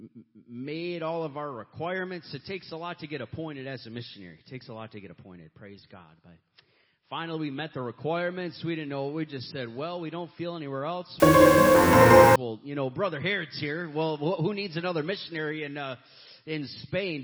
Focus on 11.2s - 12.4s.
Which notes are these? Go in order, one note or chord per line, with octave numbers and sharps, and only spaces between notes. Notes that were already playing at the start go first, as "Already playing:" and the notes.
D#3 C#5
C5
D#3
C#5
G1
F2
A#1 C5
A#4
A#2 C5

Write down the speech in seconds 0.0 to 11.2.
made all of our requirements. It takes a lot to get appointed as a missionary. It takes a lot to get appointed. Praise God. But finally we met the requirements. We didn't know. We just said, well, we don't feel anywhere else.